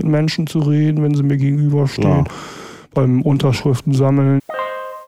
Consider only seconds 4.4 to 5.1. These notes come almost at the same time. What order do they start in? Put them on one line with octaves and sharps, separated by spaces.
D#5 C5 C6